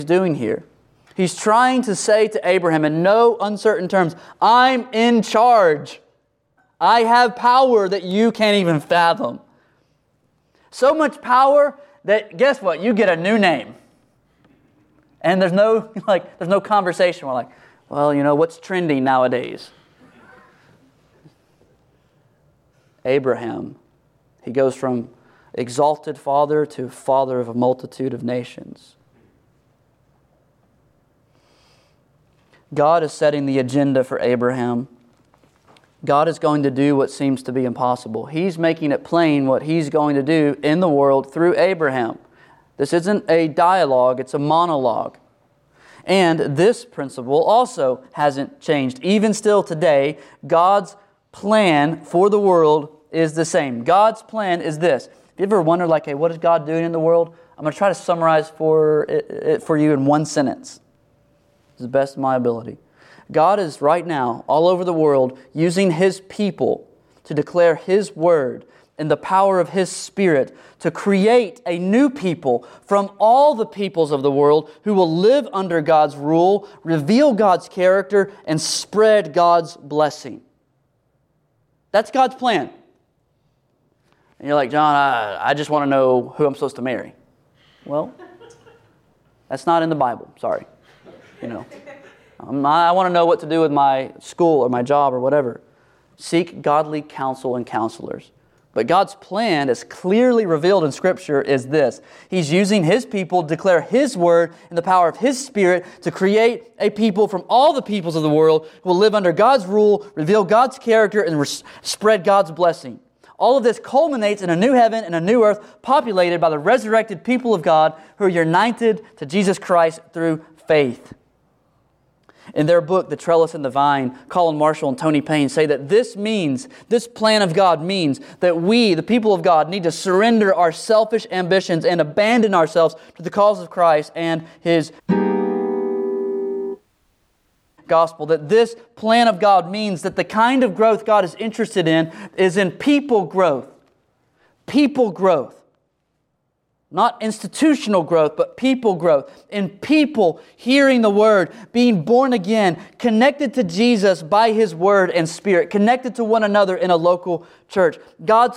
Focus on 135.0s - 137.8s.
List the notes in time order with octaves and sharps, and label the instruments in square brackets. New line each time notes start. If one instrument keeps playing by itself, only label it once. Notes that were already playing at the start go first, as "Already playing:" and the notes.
[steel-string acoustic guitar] G3 A#3 B3 D#4 G4 G#4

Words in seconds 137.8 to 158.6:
gospel. That this plan of God means that the kind of growth God is interested in is in people growth. People growth. Not institutional growth, but people growth. In people hearing the word, being born again, connected to Jesus by his word and spirit, connected to one another in a local church. God's